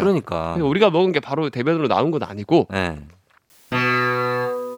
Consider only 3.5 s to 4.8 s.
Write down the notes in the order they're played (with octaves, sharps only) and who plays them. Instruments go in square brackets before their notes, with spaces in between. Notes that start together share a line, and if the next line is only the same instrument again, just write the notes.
[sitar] B2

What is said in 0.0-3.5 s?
그러니까. 우리가 먹은 게 바로 대변으로 나온 건 아니고 네.